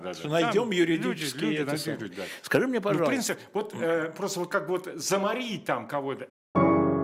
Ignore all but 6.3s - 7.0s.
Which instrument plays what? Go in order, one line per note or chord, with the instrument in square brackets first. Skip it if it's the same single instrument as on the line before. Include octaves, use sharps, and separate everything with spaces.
[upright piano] F#2 C#3 E3 G3 C#4 C#6